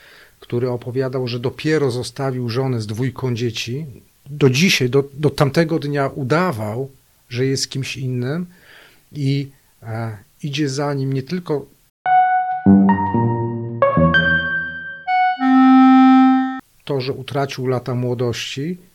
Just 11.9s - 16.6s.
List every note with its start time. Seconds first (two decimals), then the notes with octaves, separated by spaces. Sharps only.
12.06 F#5
12.66 G2
12.89 A#5
13.14 A#2
13.82 C#5
13.97 E2
14.14 G6
15.08 F#5
15.39 C4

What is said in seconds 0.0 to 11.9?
który opowiadał, że dopiero zostawił żonę z dwójką dzieci. Do dzisiaj, do, do tamtego dnia udawał, że jest kimś innym i e, idzie za nim nie tylko